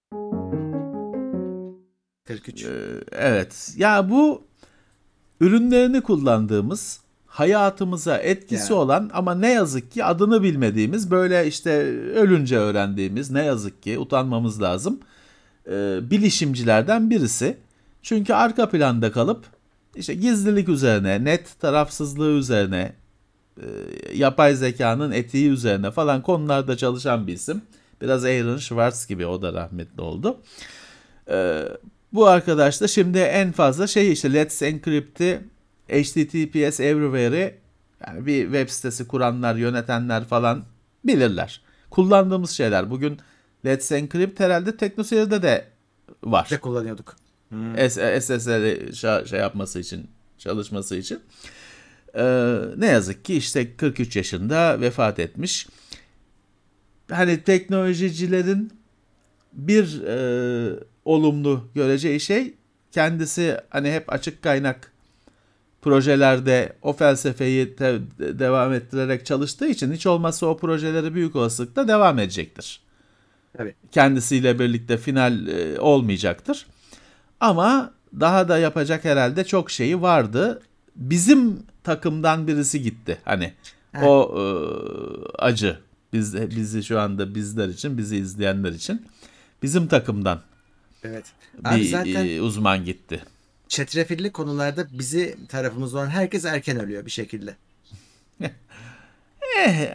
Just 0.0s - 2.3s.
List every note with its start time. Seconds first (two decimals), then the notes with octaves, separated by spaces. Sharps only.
0.12 G#3
0.32 F#2
0.52 D#3
0.73 C#4
0.93 G#3
1.13 C4
1.33 F#3